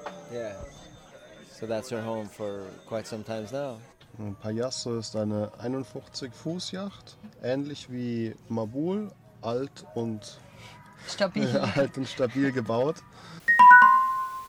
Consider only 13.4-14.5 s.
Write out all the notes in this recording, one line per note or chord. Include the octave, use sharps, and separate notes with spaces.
A#6
B5
F#6
C6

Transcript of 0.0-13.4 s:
Yeah. So that's her home for quite some times now. Ein Payaso ist eine 51 Fuß Yacht, ähnlich wie Mabul, alt und Stabil. alt und stabil gebaut.